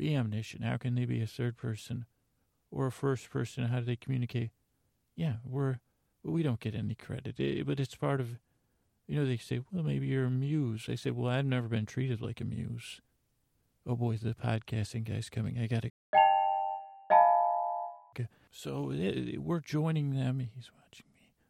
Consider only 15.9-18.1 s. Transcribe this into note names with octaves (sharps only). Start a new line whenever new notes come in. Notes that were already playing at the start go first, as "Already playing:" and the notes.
D#5 G5 A5 F7
D#5 F5 G#5 A5 B5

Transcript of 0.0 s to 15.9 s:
Be omniscient? How can they be a third person or a first person? How do they communicate? Yeah, we're we don't get any credit, it, but it's part of. You know, they say, well, maybe you're a muse. I say, well, I've never been treated like a muse. Oh boy, the podcasting guy's coming. I gotta